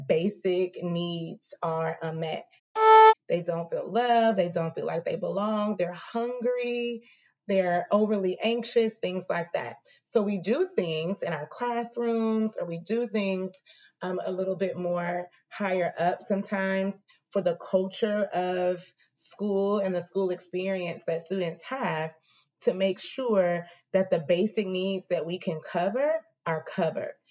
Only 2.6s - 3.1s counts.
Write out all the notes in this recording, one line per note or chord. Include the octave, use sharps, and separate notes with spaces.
A4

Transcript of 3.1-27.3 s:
They don't feel loved, they don't feel like they belong, they're hungry, they're overly anxious, things like that. So we do things in our classrooms or we do things um, a little bit more higher up sometimes for the culture of school and the school experience that students have to make sure that the basic needs that we can cover are covered